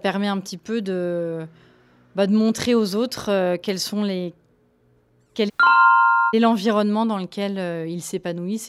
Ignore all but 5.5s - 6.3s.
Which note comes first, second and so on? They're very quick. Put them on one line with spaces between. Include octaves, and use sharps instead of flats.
F6 C6 A#5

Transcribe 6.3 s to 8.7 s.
est l'environnement dans lequel ils s'épanouissent